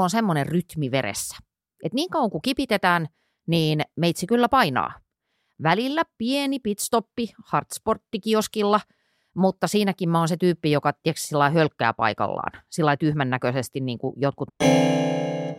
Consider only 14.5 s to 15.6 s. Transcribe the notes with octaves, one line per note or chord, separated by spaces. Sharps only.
D3 E3 C4